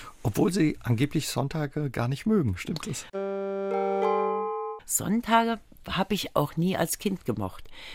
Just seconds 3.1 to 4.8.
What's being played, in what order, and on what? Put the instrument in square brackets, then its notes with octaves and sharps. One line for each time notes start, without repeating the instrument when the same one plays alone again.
[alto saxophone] G3
[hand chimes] A#4 G5
A4 G#5 C6